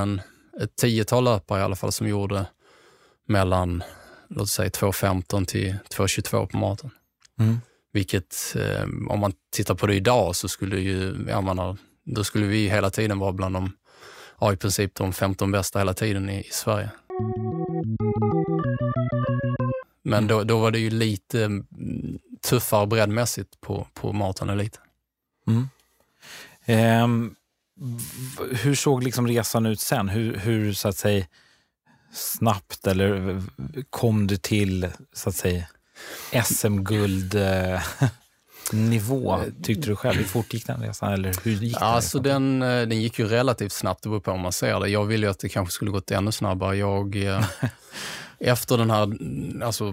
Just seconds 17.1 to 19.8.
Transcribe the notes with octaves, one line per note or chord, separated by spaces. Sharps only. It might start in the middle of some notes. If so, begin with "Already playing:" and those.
Already playing: F#4
A2
A2
E3
E3
A2
A2 G#4
A2
G#4
E3 G4
E3
D5
B2 C#5
B2 D5
B2 E5
B2 D5
C5
B2 C#5
B2
B2 C5